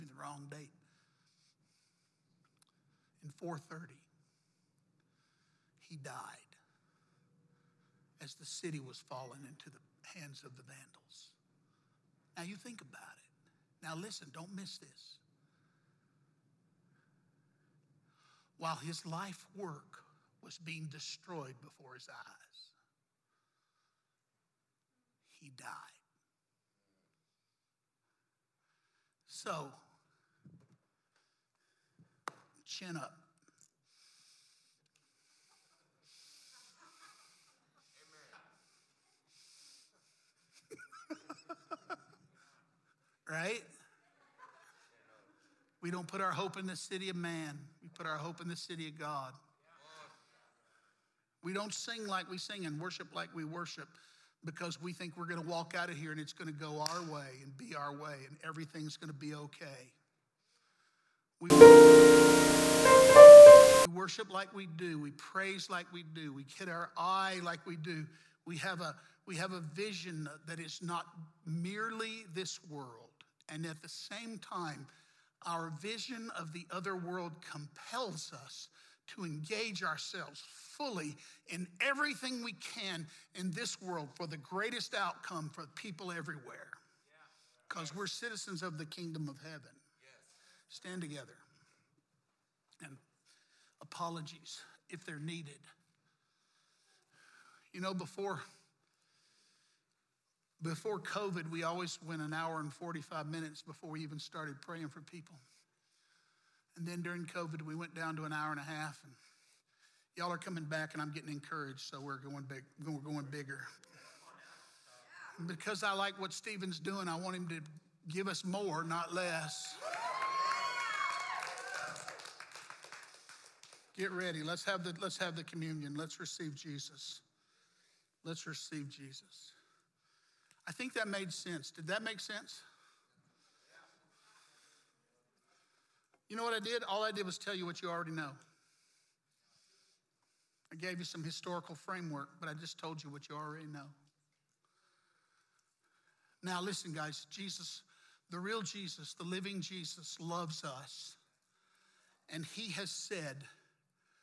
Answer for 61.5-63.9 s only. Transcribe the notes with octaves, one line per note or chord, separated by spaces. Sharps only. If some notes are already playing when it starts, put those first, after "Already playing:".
Already playing: D3 F3 C4 D#4
A#4
C5
C5
D5
C5